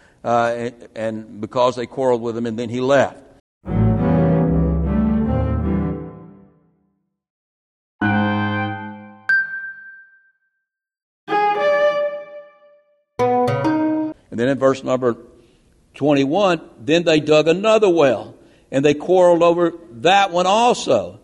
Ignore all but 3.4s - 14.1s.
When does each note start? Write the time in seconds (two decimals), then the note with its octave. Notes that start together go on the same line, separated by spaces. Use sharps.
3.68 A1 D3 F#3 A3
3.98 F1 E3 G3 A#3 B3 C#4
4.46 C#2 E3
4.84 D3 G3 A3
5.25 D#2 A2 C4
5.62 D3 E3 G3
8.01 G#2 C5 G5 A5 F#6
9.29 G6
11.28 G#4
11.58 D5
13.19 B3
13.48 C#3
13.64 D#4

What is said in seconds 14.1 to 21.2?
And then in verse number 21, then they dug another well and they quarreled over that one also.